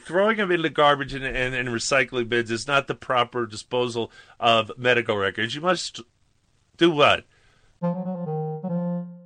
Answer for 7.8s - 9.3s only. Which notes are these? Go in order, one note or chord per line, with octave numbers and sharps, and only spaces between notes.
F3
F#3
F#3
F3
D#3
F#3
F3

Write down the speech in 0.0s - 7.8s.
Throwing them in the garbage and, and, and recycling bins is not the proper disposal of medical records. You must do what?